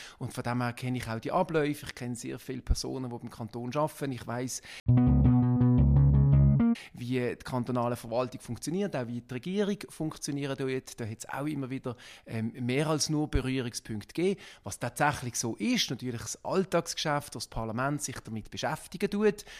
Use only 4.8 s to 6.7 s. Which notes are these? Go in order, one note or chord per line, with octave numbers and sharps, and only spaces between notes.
B2
B3
C#2
B2 B3
B2
B2
C#2
C#3
C#3
C#2 G#3
A#3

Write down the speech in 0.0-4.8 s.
Und von dem her kenne ich auch die Abläufe. Ich kenne sehr viele Personen, die beim Kanton arbeiten. Ich weiß,